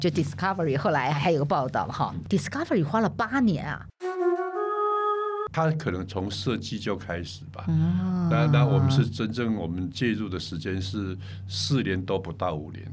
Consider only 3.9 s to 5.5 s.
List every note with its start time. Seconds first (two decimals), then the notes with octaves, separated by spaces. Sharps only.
4.02 F#4
4.19 F4
4.36 F#4
4.55 G#4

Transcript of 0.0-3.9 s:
就 Discovery 后来还有个报道哈、嗯、，Discovery 花了八年啊。